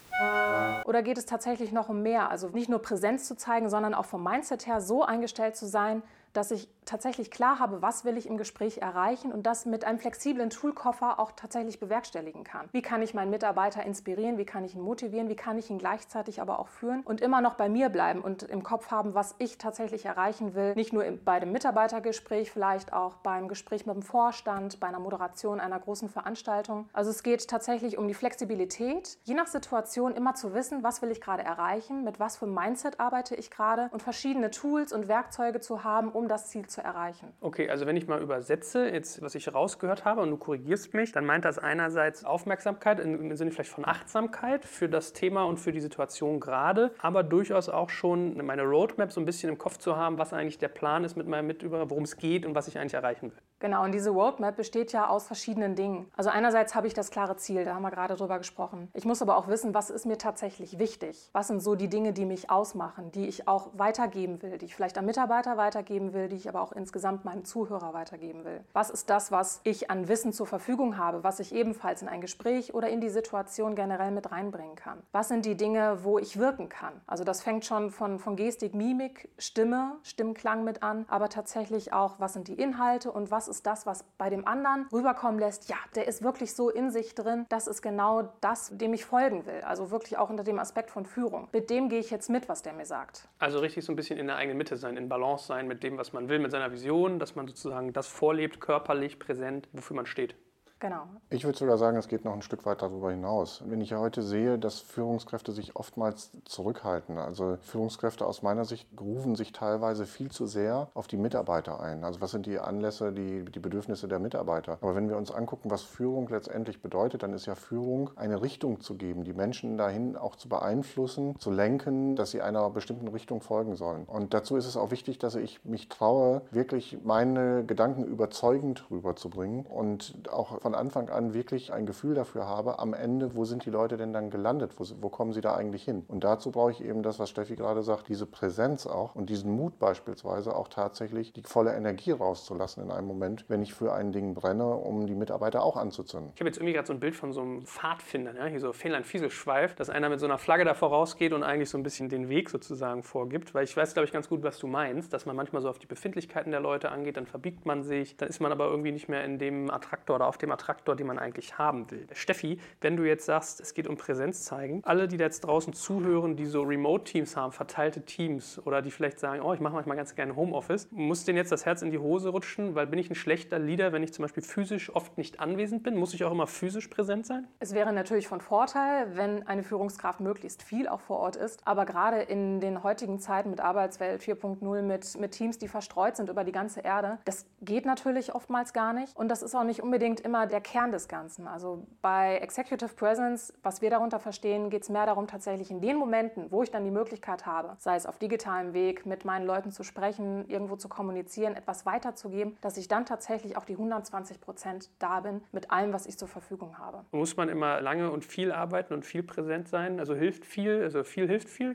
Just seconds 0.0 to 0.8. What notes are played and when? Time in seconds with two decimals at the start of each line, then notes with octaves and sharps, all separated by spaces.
0.13 F#5
0.19 G#3
0.33 F#5
0.47 A2
0.54 F#5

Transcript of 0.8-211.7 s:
Oder geht es tatsächlich noch um mehr? Also nicht nur Präsenz zu zeigen, sondern auch vom Mindset her so eingestellt zu sein, dass ich tatsächlich klar habe, was will ich im Gespräch erreichen und das mit einem flexiblen Toolkoffer auch tatsächlich bewerkstelligen kann. Wie kann ich meinen Mitarbeiter inspirieren, wie kann ich ihn motivieren, wie kann ich ihn gleichzeitig aber auch führen und immer noch bei mir bleiben und im Kopf haben, was ich tatsächlich erreichen will. Nicht nur bei dem Mitarbeitergespräch, vielleicht auch beim Gespräch mit dem Vorstand, bei einer Moderation einer großen Veranstaltung. Also es geht tatsächlich um die Flexibilität, je nach Situation immer zu wissen, was will ich gerade erreichen, mit was für Mindset arbeite ich gerade und verschiedene Tools und Werkzeuge zu haben, um das Ziel zu erreichen. Okay, also wenn ich mal übersetze, jetzt was ich rausgehört habe und du korrigierst mich, dann meint das einerseits Aufmerksamkeit im Sinne vielleicht von Achtsamkeit für das Thema und für die Situation gerade, aber durchaus auch schon meine Roadmap so ein bisschen im Kopf zu haben, was eigentlich der Plan ist mit meinem Mitüber, worum es geht und was ich eigentlich erreichen will. Genau, und diese Roadmap besteht ja aus verschiedenen Dingen. Also einerseits habe ich das klare Ziel, da haben wir gerade drüber gesprochen. Ich muss aber auch wissen, was ist mir tatsächlich wichtig? Was sind so die Dinge, die mich ausmachen, die ich auch weitergeben will, die ich vielleicht am Mitarbeiter weitergeben will, die ich aber auch insgesamt meinem Zuhörer weitergeben will? Was ist das, was ich an Wissen zur Verfügung habe, was ich ebenfalls in ein Gespräch oder in die Situation generell mit reinbringen kann? Was sind die Dinge, wo ich wirken kann? Also das fängt schon von, von Gestik, Mimik, Stimme, Stimmklang mit an, aber tatsächlich auch, was sind die Inhalte und was ist das, was bei dem anderen rüberkommen lässt, ja, der ist wirklich so in sich drin, das ist genau das, dem ich folgen will. Also wirklich auch unter dem Aspekt von Führung. Mit dem gehe ich jetzt mit, was der mir sagt. Also richtig so ein bisschen in der eigenen Mitte sein, in Balance sein mit dem, was man will, mit seiner Vision, dass man sozusagen das vorlebt, körperlich, präsent, wofür man steht. Genau. Ich würde sogar sagen, es geht noch ein Stück weit darüber hinaus. Wenn ich heute sehe, dass Führungskräfte sich oftmals zurückhalten, also Führungskräfte aus meiner Sicht rufen sich teilweise viel zu sehr auf die Mitarbeiter ein. Also was sind die Anlässe, die, die Bedürfnisse der Mitarbeiter? Aber wenn wir uns angucken, was Führung letztendlich bedeutet, dann ist ja Führung eine Richtung zu geben, die Menschen dahin auch zu beeinflussen, zu lenken, dass sie einer bestimmten Richtung folgen sollen. Und dazu ist es auch wichtig, dass ich mich traue, wirklich meine Gedanken überzeugend rüberzubringen und auch von Anfang an wirklich ein Gefühl dafür habe, am Ende, wo sind die Leute denn dann gelandet, wo, wo kommen sie da eigentlich hin? Und dazu brauche ich eben das, was Steffi gerade sagt, diese Präsenz auch und diesen Mut beispielsweise auch tatsächlich die volle Energie rauszulassen in einem Moment, wenn ich für ein Ding brenne, um die Mitarbeiter auch anzuzünden. Ich habe jetzt irgendwie gerade so ein Bild von so einem Pfadfinder, ne? hier so Fähnlein-Fieselschweif, dass einer mit so einer Flagge da vorausgeht und eigentlich so ein bisschen den Weg sozusagen vorgibt, weil ich weiß, glaube ich, ganz gut, was du meinst, dass man manchmal so auf die Befindlichkeiten der Leute angeht, dann verbiegt man sich, dann ist man aber irgendwie nicht mehr in dem Attraktor oder auf dem Attraktor, den man eigentlich haben will. Steffi, wenn du jetzt sagst, es geht um Präsenz zeigen, alle, die da jetzt draußen zuhören, die so Remote-Teams haben, verteilte Teams oder die vielleicht sagen, oh, ich mache manchmal ganz gerne Homeoffice, muss denen jetzt das Herz in die Hose rutschen, weil bin ich ein schlechter Leader, wenn ich zum Beispiel physisch oft nicht anwesend bin? Muss ich auch immer physisch präsent sein? Es wäre natürlich von Vorteil, wenn eine Führungskraft möglichst viel auch vor Ort ist, aber gerade in den heutigen Zeiten mit Arbeitswelt 4.0, mit, mit Teams, die verstreut sind über die ganze Erde, das geht natürlich oftmals gar nicht und das ist auch nicht unbedingt immer der Kern des Ganzen. Also bei Executive Presence, was wir darunter verstehen, geht es mehr darum, tatsächlich in den Momenten, wo ich dann die Möglichkeit habe, sei es auf digitalem Weg, mit meinen Leuten zu sprechen, irgendwo zu kommunizieren, etwas weiterzugeben, dass ich dann tatsächlich auch die 120 Prozent da bin mit allem, was ich zur Verfügung habe. Muss man immer lange und viel arbeiten und viel präsent sein? Also hilft viel, also viel hilft viel?